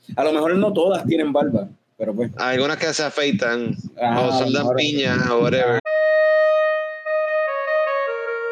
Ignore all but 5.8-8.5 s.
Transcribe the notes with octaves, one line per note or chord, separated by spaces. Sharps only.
D#5
D#5
D#5
C#5
D#5
C#5
A#4
A#4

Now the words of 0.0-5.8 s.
A lo mejor no todas tienen barba, pero pues. algunas que se afeitan Ajá, o son mejor- piñas o whatever.